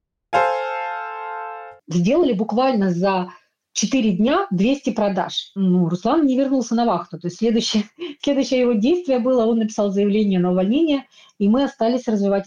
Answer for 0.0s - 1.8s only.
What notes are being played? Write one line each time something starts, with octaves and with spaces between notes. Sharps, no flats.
A4 C5 F5 G#5